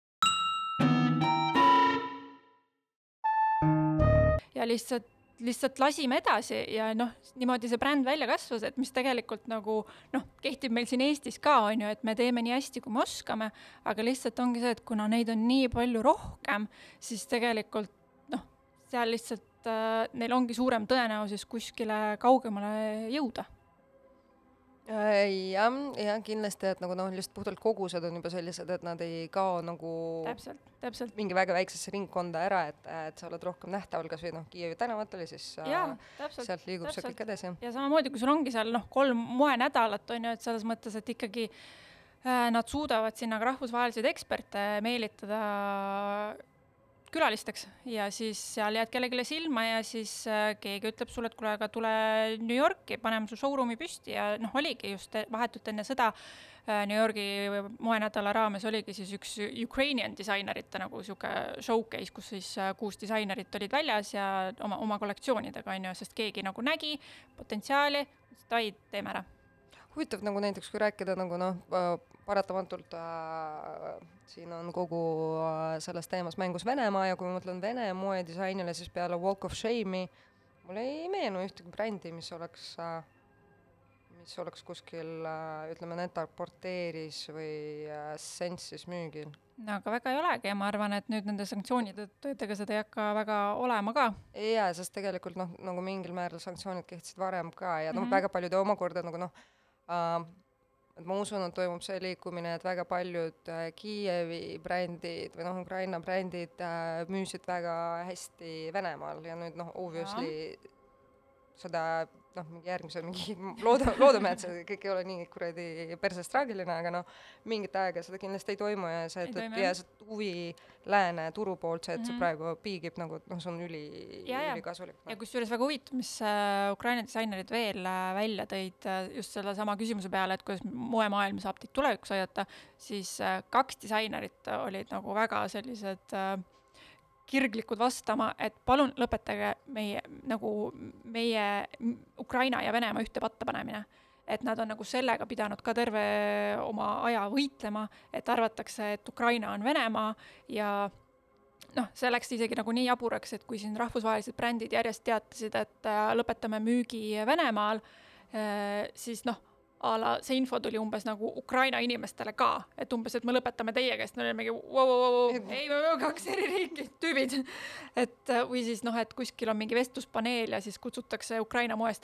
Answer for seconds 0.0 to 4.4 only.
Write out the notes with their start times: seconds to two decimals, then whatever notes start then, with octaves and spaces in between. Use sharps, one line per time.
0.22 E6 F7
0.80 D#3 E3 B3 C4
1.21 E4 G5 A#5
1.55 C#4 F4 A4 A#4 B5
3.25 A5
3.62 D#3
3.99 D1 D#5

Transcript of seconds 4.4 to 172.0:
ja lihtsalt lihtsalt lasime edasi ja noh, niimoodi see bränd välja kasvas, et mis tegelikult nagu noh, kehtib meil siin Eestis ka, on ju, et me teeme nii hästi, kui me oskame, aga lihtsalt ongi see, et kuna neid on nii palju rohkem, siis tegelikult noh, seal lihtsalt äh, neil ongi suurem tõenäosus kuskile kaugemale jõuda. Äh, jah, jah, kindlasti, et nagu noh, lihtsalt puhtalt kogused on juba sellised, et nad ei kao nagu täpselt, täpselt. mingi väga väiksesse ringkonda ära, et, et sa oled rohkem nähtaval kas või noh, Kiievi tänavatel ja siis äh, jaa, täpselt. sealt liigub see kõik edasi. ja samamoodi, kui sul ongi seal noh, kolm moenädalat on ju, et selles mõttes, et ikkagi äh, nad suudavad sinna ka rahvusvaheliseid eksperte meelitada külalisteks ja siis seal jääd kellelegi silma ja siis äh, keegi ütleb sulle, et kuule, aga tule New Yorki, paneme su showroom'i püsti ja noh, oligi just vahetult enne seda äh, New Yorgi moenädala raames oligi siis üks Ukrainian disainerite nagu sihuke showcase, kus siis äh, kuus disainerit olid väljas ja oma, oma kollektsioonidega on ju, sest keegi nagu nägi potentsiaali, davai, teeme ära huvitav nagu näiteks, kui rääkida nagu noh, paratamatult äh, siin on kogu äh, selles teemas mängus Venemaa ja kui ma mõtlen Vene moedisainile, siis peale Walk of Shame'i mul ei meenu ühtegi brändi, mis oleks äh,, mis oleks kuskil äh, ütleme, Net-a-Porteeris või äh, Sense'is müügil. no aga väga ei olegi ja ma arvan, et nüüd nende sanktsioonide tõttu, et ega seda ei hakka väga olema ka. jaa, sest tegelikult noh, nagu mingil määral sanktsioonid kehtisid varem ka ja noh mm Mhm. -hmm., väga paljud omakorda nagu noh et ma usun, et toimub see liikumine, et väga paljud äh, Kiievi brändid või noh, Ukraina brändid äh, müüsid väga hästi Venemaal ja nüüd noh, obviously seda noh, mingi järgmise mingi looda, loodame, et see kõik ei ole nii kuradi persest traagiline, aga noh, mingit aega seda kindlasti ei toimu ja see, et, et ja see huvi lääne turu poolt, see, et see Mhm. praegu piigib nagu noh, see on üli, ülikasulik ja kusjuures väga huvitav, mis äh, Ukraina disainerid veel äh, välja tõid äh, just sellesama küsimuse peale, et kuidas moemaailm saab teid tulevikus aidata, siis kaks disainerit olid nagu väga sellised äh, kirglikud vastama, et palun lõpetage meie nagu meie Ukraina ja Venemaa ühte patta panemine. et nad on nagu sellega pidanud ka terve oma aja võitlema, et arvatakse, et Ukraina on Venemaa ja noh, see läks isegi nagu nii jaburaks, et kui siin rahvusvahelised brändid järjest teatasid, et äh, lõpetame müügi Venemaal äh,, siis noh, a la see info tuli umbes nagu Ukraina inimestele ka, et umbes, et me lõpetame teie käest, me olime mingi vau, vau, vau, ei, me oleme kaks eri riiki, tüübid. et äh, või siis noh, et kuskil on mingi vestluspaneel ja siis kutsutakse Ukraina moest